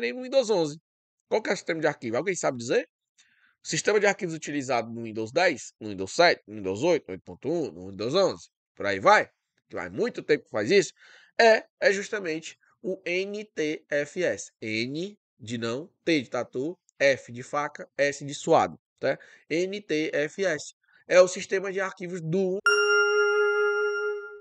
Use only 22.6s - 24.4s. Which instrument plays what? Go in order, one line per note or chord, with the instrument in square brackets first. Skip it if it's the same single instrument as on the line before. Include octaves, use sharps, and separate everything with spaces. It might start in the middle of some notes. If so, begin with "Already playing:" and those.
[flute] G#4 [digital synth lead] F6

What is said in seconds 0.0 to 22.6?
nem no Windows 11. Qual que é o sistema de arquivo? Alguém sabe dizer? O sistema de arquivos utilizado no Windows 10, no Windows 7, no Windows 8, no 8.1, no Windows 11, por aí vai, que vai muito tempo que faz isso, é, é justamente o NTFS. N de não, T de tatu, F de faca, S de suado, tá? NTFS. É o sistema de arquivos do